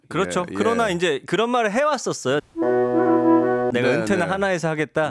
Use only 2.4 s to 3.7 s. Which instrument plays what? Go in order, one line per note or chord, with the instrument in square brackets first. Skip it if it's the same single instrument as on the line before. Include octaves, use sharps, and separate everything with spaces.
[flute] E4
[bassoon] B2 [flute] F#4
[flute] E4
F#4
E4
E4
F#4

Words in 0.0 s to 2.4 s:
그렇죠. 예, 예. 그러나 이제 그런 말을 해왔었어요.